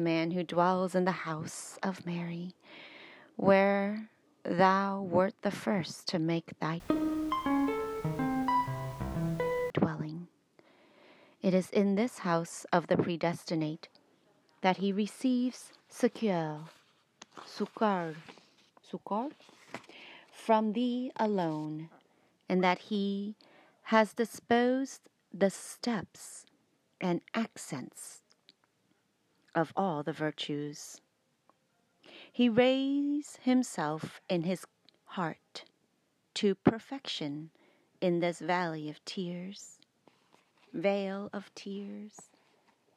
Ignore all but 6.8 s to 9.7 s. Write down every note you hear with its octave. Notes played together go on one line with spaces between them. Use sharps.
D#4
C6
C#4
A4
D#3
C4
B5
C3
C2
E3
B4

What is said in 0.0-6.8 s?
man who dwells in the house of Mary, where thou wert the first to make thy